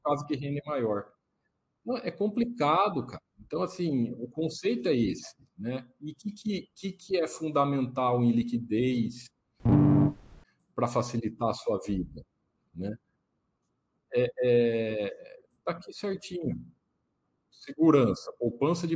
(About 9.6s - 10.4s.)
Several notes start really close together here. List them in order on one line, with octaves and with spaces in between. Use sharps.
A#2 G2 D3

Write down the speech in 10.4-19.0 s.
para facilitar a sua vida? Né? É, é, Tá aqui certinho. Segurança, poupança de